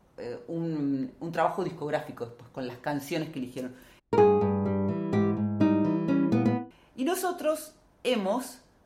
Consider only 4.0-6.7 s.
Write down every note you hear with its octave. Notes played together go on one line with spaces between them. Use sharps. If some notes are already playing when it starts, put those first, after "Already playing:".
A#4
G2 G#4
G2
G3
E3
G#2 G4
G#2
G3 D#4
E3
G3 C#4
A#2 B3
B3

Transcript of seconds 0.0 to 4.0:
eh, un, un, trabajo discográfico después con las canciones que eligieron.